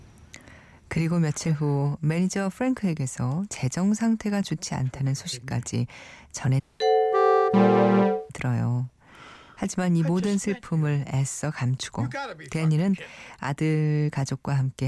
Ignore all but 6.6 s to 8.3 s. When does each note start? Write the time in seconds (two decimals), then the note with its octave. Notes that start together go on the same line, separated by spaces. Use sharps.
6.80 A4 C5 F#5
7.13 G4
7.53 A#2 G3